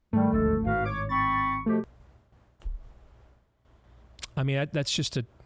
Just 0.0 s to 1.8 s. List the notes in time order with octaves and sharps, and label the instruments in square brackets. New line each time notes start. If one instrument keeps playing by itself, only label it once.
[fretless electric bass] G#2 [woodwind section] D#3 G3 [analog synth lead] A3
[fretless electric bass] D#1 G#1 D2 [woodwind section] F3 G#3 A4
[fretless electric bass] G#1 A2 D#3 [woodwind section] F#4 B4 F5
[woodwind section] C#5 [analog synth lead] D6
[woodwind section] C4 B5 C#6 [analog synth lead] A6
[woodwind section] B2 F3 G4 [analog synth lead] A3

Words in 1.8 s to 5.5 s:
I mean, that, that's just a